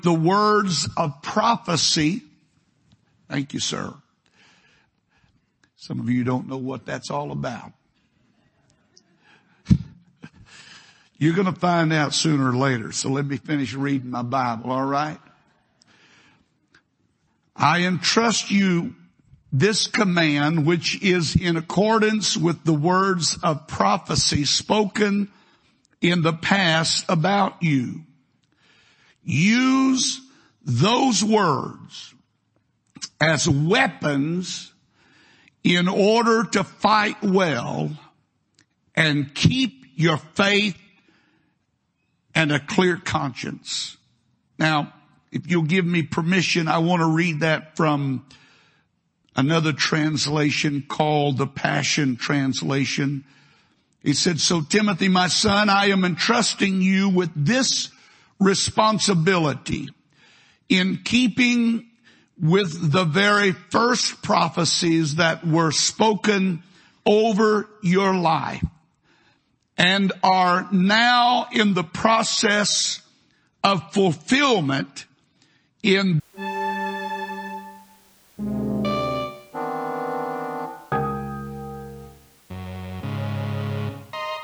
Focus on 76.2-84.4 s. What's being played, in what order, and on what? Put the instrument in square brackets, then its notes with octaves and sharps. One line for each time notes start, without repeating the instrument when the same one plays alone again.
[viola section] G3 A5
[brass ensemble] D2 C3 [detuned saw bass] G#3
[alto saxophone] D5
[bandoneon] D#3 E3 B3 C4 D4
[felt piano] C#2 A#4 G5 D#6 G#6
[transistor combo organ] F#2
G#2 C#3
D#5 A#5 C6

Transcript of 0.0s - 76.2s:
the words of prophecy. Thank you, sir. Some of you don't know what that's all about. You're going to find out sooner or later. So let me finish reading my Bible, all right? I entrust you this command, which is in accordance with the words of prophecy spoken in the past about you. Use those words as weapons in order to fight well and keep your faith and a clear conscience. Now, if you'll give me permission, I want to read that from another translation called the Passion Translation. He said, so Timothy, my son, I am entrusting you with this responsibility in keeping with the very first prophecies that were spoken over your life and are now in the process of fulfillment in